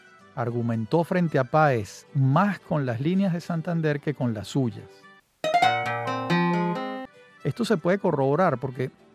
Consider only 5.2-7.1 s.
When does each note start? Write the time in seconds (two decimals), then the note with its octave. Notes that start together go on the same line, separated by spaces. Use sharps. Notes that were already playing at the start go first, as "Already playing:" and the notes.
5.44 D#5
5.54 F5
5.62 A#2 F#5
5.86 A#2
6.07 C4
6.30 F3
6.53 G#3
6.75 C4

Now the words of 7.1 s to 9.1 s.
Esto se puede corroborar porque